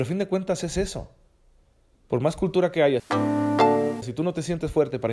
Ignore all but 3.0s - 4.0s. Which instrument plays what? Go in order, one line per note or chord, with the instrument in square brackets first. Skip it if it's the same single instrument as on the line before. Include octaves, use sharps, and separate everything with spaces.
[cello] A2 C4 [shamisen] E3 G3 [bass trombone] D4
[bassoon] D3 [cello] A#3 [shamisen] F#4 F5 A5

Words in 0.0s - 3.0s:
a fin de cuentas es eso. Por más cultura que haya,